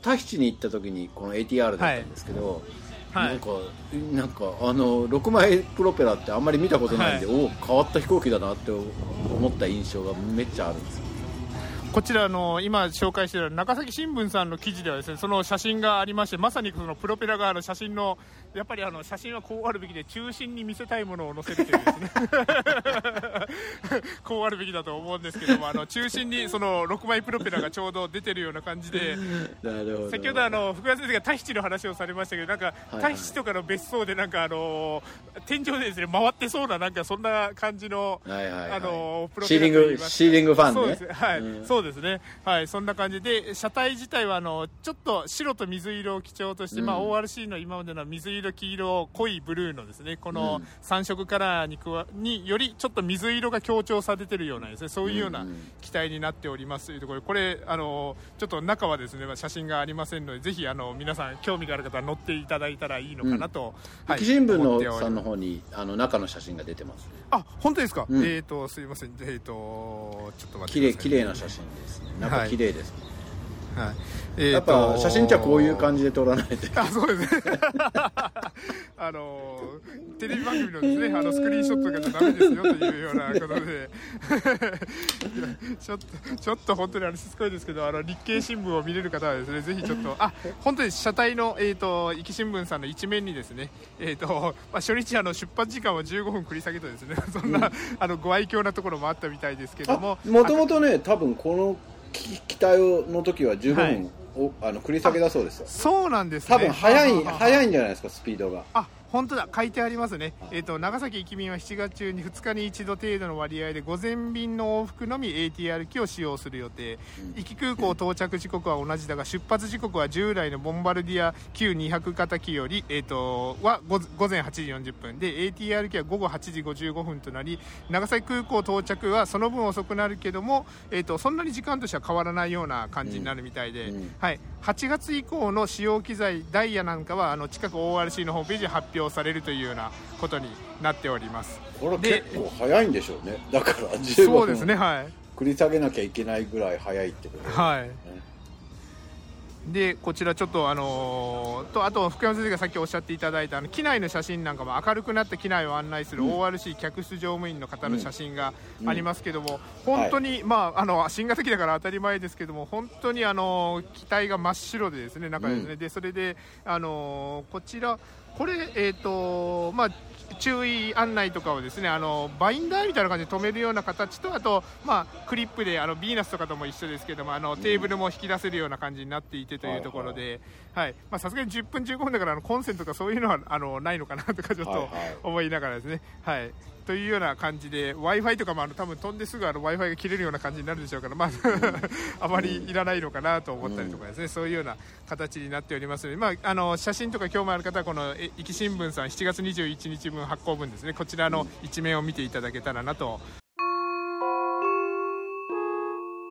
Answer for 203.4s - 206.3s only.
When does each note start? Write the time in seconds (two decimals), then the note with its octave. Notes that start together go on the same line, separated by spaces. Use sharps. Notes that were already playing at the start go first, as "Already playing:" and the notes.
203.59 F4 C#6
204.21 C5 F#5 B5
204.62 G4 C#6 E7
205.49 F4 G#4 A4